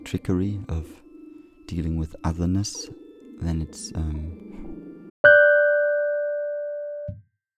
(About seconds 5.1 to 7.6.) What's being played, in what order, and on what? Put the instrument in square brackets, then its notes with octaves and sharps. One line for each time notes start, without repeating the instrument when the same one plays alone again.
[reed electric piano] D5 F#6 G6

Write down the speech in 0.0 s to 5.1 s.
trickery of dealing with otherness, then it's um,